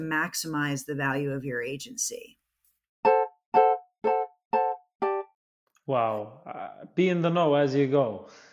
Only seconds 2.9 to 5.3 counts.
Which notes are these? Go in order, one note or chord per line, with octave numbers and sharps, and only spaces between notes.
A4 C5 F#5 A5
A4 C5 F#5 A5
A4 C5 F#5 A5
A4 C5 F#5 A5
G4 D5 A5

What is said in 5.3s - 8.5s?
Wow. Uh, be in the know as you go.